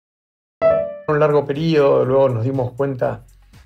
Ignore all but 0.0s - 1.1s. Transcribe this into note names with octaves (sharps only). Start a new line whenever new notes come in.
E5
D5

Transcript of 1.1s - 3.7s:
un largo periodo, luego nos dimos cuenta,